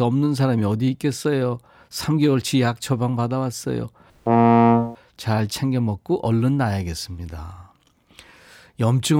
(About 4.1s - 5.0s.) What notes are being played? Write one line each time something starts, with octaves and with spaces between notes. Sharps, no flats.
A#2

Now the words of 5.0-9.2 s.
잘 챙겨 먹고 얼른 나야겠습니다. 염증